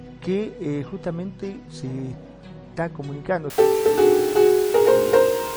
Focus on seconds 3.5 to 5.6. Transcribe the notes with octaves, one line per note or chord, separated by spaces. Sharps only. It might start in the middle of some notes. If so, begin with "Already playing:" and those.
G4 A4
A4
F#4 G#4
F#4 G#4
G#4 A#4
A#4 C5
A#4 C5